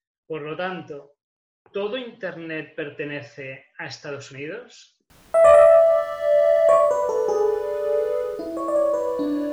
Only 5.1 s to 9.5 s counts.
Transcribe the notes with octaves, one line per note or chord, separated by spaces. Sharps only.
E5
D5
E5
C#5
D5
B4
A4
G#4
E4
C#5
D5
C#5
B4
D4